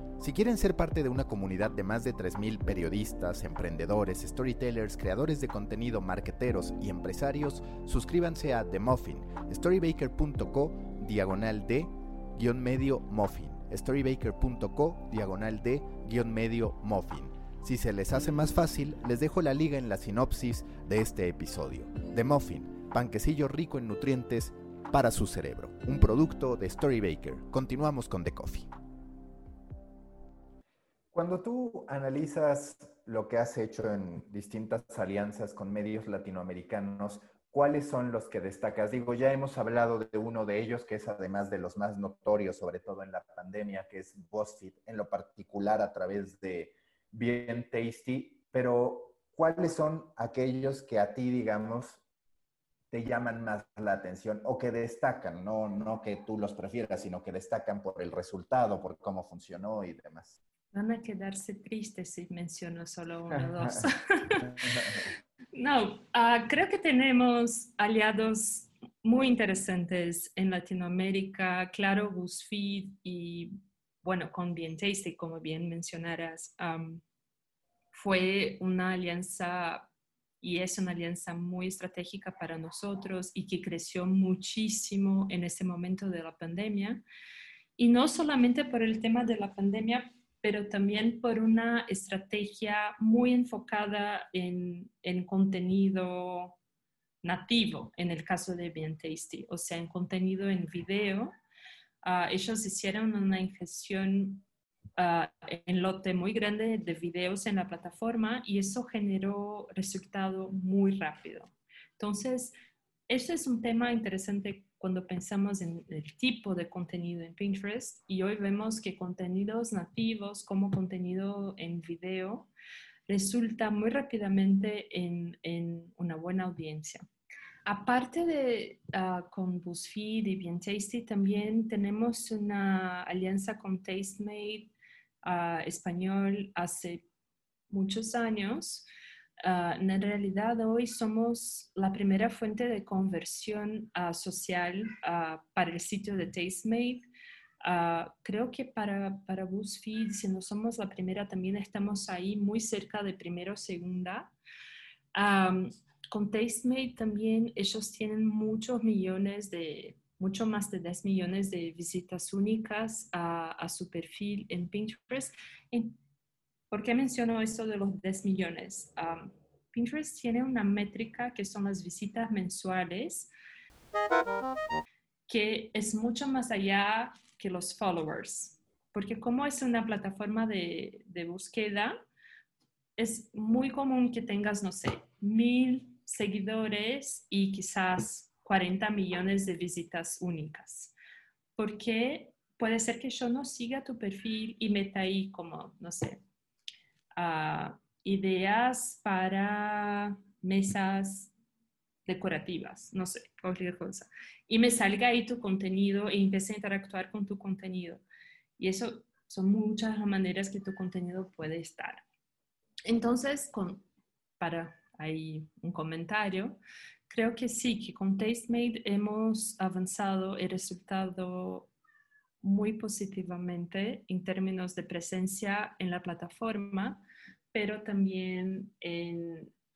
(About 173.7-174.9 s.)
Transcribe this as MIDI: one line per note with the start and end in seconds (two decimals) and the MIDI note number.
173.94 174.06 68
173.94 174.06 75
174.11 174.20 64
174.11 174.20 65
174.11 174.20 70
174.11 174.20 71
174.11 174.20 76
174.11 174.20 78
174.26 174.40 55
174.26 174.40 70
174.41 174.53 60
174.56 174.65 75
174.70 174.79 39
174.70 174.79 82